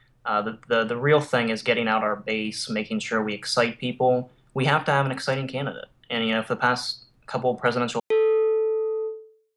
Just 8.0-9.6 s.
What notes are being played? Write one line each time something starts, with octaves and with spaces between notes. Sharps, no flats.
A4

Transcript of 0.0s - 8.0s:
Uh, the, the the real thing is getting out our base, making sure we excite people. We have to have an exciting candidate, and you know, for the past couple presidential